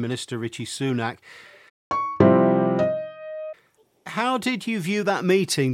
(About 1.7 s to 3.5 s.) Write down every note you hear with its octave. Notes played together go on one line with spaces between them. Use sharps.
C#6
C3 F3 G3 C4 E4 G4
D#5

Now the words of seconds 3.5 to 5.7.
How did you view that meeting?